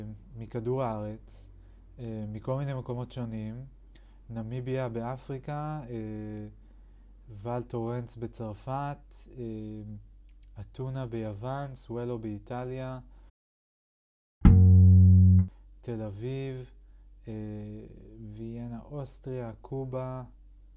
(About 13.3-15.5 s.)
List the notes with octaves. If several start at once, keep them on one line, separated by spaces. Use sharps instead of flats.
F#2